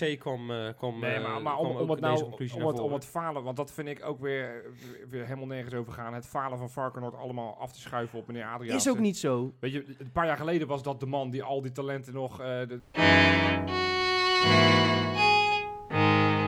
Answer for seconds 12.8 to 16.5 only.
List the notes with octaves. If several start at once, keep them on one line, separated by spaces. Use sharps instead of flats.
F#2 E3 G#3 D#4
F#4
G#2 E3 A#3 E4
G#4
G#2 D#3 G#3